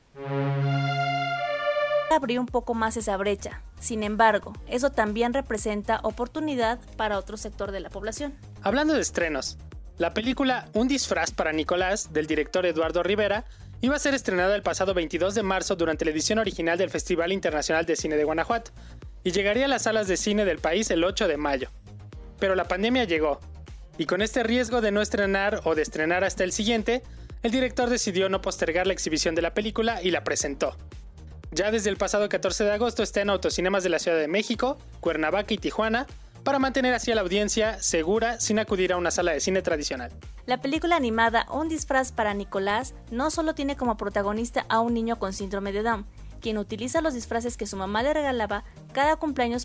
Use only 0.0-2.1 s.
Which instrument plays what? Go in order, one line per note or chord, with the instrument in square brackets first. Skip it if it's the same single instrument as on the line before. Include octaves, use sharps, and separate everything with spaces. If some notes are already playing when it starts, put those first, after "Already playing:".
[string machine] C#3
F5
D5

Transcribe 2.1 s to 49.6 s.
abrir un poco más esa brecha. Sin embargo, eso también representa oportunidad para otro sector de la población. Hablando de estrenos, la película Un disfraz para Nicolás, del director Eduardo Rivera, iba a ser estrenada el pasado 22 de marzo durante la edición original del Festival Internacional de Cine de Guanajuato, y llegaría a las salas de cine del país el 8 de mayo. Pero la pandemia llegó, y con este riesgo de no estrenar o de estrenar hasta el siguiente, el director decidió no postergar la exhibición de la película y la presentó. Ya desde el pasado 14 de agosto está en autocinemas de la Ciudad de México, Cuernavaca y Tijuana, para mantener así a la audiencia segura sin acudir a una sala de cine tradicional. La película animada Un disfraz para Nicolás no solo tiene como protagonista a un niño con síndrome de Down, quien utiliza los disfraces que su mamá le regalaba cada cumpleaños